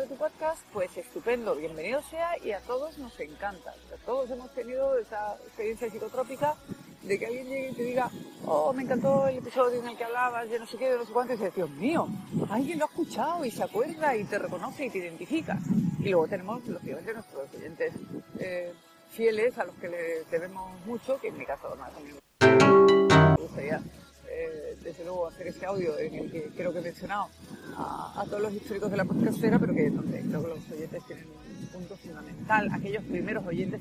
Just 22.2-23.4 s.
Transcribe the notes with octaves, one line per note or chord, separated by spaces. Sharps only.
A2 C3 E4 G5
G3 C#4
B5
F#2 D#3 D#4 E4 F#5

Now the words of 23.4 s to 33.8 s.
gustaría eh, desde luego hacer este audio en el que creo que he mencionado a, todos los históricos de la podcastera, pero que donde creo que los oyentes tienen fundamental. Aquellos primeros oyentes